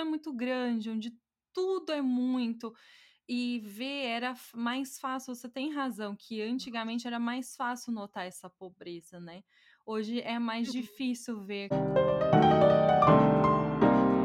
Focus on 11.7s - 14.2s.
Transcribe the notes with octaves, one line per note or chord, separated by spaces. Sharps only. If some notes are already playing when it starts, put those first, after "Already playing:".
Already playing: C2 C3 D#3 G3 D5
C5
D5
D#5
F#2 D#3 F#3 A3 D#4 F#5
G5
D#5
D5
D#5
F#5
D6
C2 C3 D#3 A3 D4 C6
C6
C2 C3 G3 A#3 D#4